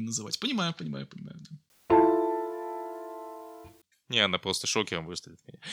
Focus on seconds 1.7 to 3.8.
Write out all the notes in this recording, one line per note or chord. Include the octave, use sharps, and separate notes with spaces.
E4 F4 A4 A5